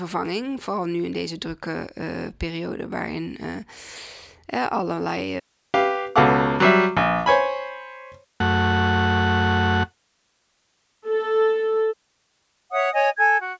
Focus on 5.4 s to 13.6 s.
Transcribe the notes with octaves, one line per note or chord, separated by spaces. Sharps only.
G4 B4 F5
C#2 B2 A4 F5 F#5 D6
F#3 G3 E5
A#1
C5 C#5 G#5 B5
F#2 A3 F#5
A4
C#5 E5 F#5 D#6
C#5 D#5 G#5
A4 G#5 G#6
F#4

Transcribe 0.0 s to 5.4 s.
vervanging, vooral nu in deze drukke uh, periode waarin uh, allerlei